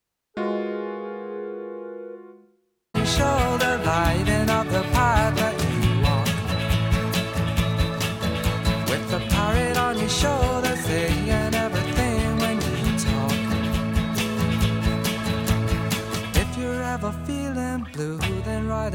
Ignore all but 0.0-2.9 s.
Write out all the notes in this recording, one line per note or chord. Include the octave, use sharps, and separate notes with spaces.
G#3 F4 F#4 G#4 A#4 B4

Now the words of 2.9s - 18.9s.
your shoulder, write